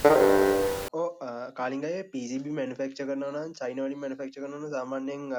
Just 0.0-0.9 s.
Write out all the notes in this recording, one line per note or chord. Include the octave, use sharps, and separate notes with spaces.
D3
D#3
C3
G2